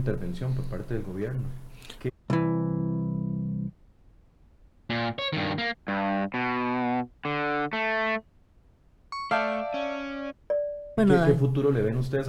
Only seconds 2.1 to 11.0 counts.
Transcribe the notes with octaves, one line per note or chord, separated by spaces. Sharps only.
C2 E3
A#2
C#5
G2 D#3
A#3
G2
B2
D3
A3
C#6
A3 D5 E5 F5 A5 G6
C#4
D5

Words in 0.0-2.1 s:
intervención por parte del gobierno? ¿Qué,